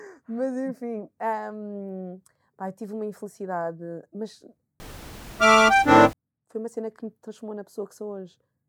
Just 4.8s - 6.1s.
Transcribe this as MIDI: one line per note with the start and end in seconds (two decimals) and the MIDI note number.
5.41 5.68 57
5.41 5.68 76
5.41 5.68 86
5.41 5.68 89
5.70 5.82 79
5.86 6.05 45
5.86 6.05 51
5.86 6.05 60
5.86 6.05 62